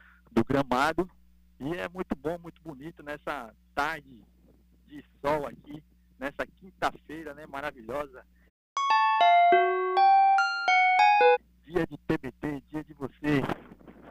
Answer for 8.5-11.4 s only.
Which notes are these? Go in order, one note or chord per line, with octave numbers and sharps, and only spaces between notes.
C#6
A5
F5
F#4
G5
F6
F#5
G#5
B4